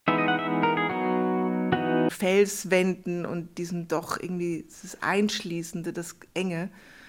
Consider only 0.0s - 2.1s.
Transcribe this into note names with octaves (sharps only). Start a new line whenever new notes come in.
E3 G#3 B3 D#4 E5
D#5
F#5
E5
A#4
G#4
F#3 B3 D#4 F#4
E3 B3 D#4 F#4